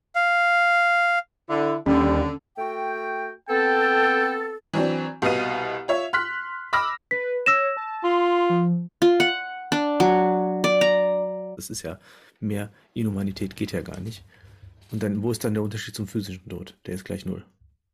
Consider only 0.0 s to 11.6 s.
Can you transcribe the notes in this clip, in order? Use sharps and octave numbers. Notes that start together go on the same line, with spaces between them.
F5
D3 E4
D#2 D3 G3 C#4
A3 F#4 G5
B3 C4 A4 G5
E3 F#3 C4 D4
C2 B2 B3 D#5 F5 D#7
F4 C#5 E5
C6 F6 F#6 B6
B5 D6 E6 F6 A#6
B4 B6
C#5 E6 A#6 E7
A5
F4 C6
F3
F4
F#5
D4
F#3
D5
A#5